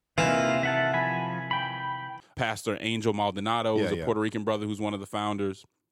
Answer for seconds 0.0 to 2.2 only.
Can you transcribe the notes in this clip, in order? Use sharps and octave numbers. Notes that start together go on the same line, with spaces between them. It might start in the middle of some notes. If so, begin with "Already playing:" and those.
C3 D#3 E3 A#3 F4
E5 F#5 A5
F3 G#5 B5
G5 B5